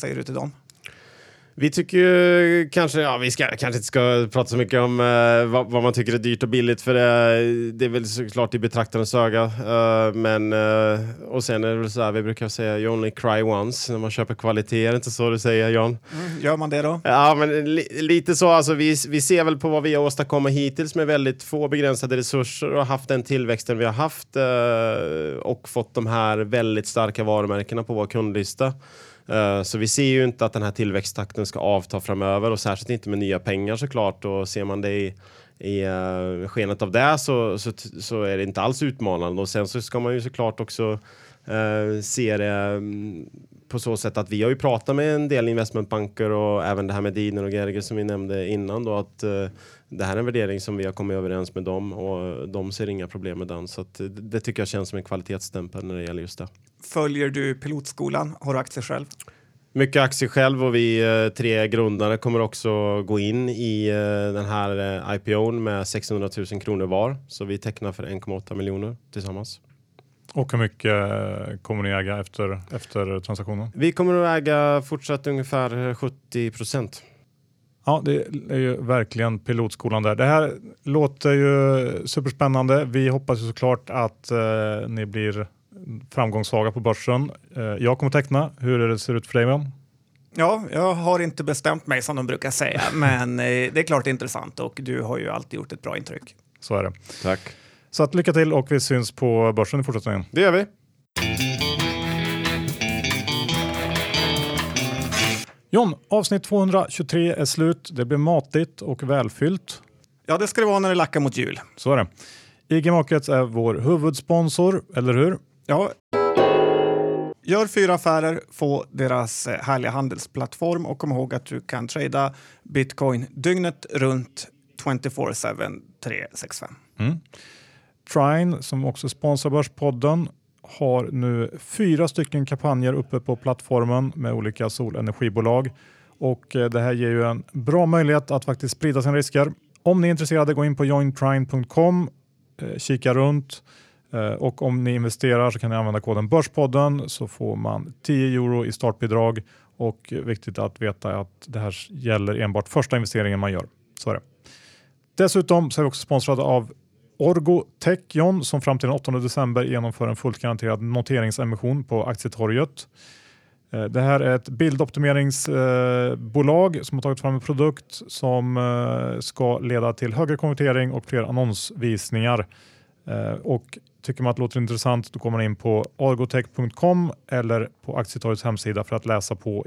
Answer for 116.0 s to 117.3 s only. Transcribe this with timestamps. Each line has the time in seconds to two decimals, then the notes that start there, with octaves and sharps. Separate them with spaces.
116.13 E2 E4
116.37 A2 D#3 C4 F#4 G#4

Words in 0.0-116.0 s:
säger du till dem? Vi tycker ju kanske, ja vi ska, kanske inte ska prata så mycket om uh, vad, vad, man tycker är dyrt och billigt för det, det är väl såklart i betraktarens öga. Uh, men, uh, och sen är det väl så här, vi brukar säga you only cry once när man köper kvalitet, är det inte så du säger John? Mm, gör man det då? Ja, men li, lite så, alltså vi, vi ser väl på vad vi har åstadkommit hittills med väldigt få begränsade resurser och haft den tillväxten vi har haft och fått de här väldigt starka varumärkena på vår kundlista. Eh, så vi ser ju inte att den här tillväxttakten ska avta framöver och särskilt inte med nya pengar såklart. Och ser man det i, i uh, skenet av det så, så, så, är det inte alls utmanande. Och sen så ska man ju såklart också uh, se det um, på så sätt att vi har ju pratat med en del investmentbanker och även det här med Diner och Gerger som vi nämnde innan då att uh, det här är en värdering som vi har kommit överens med dem och de ser inga problem med den. Så det, det tycker jag känns som en kvalitetsstämpel när det gäller just det. Följer du pilotskolan? Har du aktier själv? Mycket aktier själv och vi eh, tre grundare kommer också gå in i eh, den här eh, IPOn med 600 000 kronor var. Så vi tecknar för 1,8 miljoner tillsammans. Och hur mycket kommer ni äga efter, efter transaktionen? Vi kommer att äga fortsatt ungefär 70 procent. Ja, det är ju verkligen pilotskolan där. Det här låter ju superspännande. Vi hoppas ju såklart att eh, ni blir framgångssvaga på börsen. Eh, jag kommer teckna. Hur det ser ut för dig? Man? Ja, jag har inte bestämt mig som de brukar säga, men eh, det är klart intressant och du har ju alltid gjort ett bra intryck. Så är det. Tack. Så att lycka till och vi syns på börsen i fortsättningen. Det gör vi. John, avsnitt 223 är slut. Det blir matigt och välfyllt. Ja, det ska det vara när det lackar mot jul. Så är det. IG Markets är vår huvudsponsor, eller hur? Ja,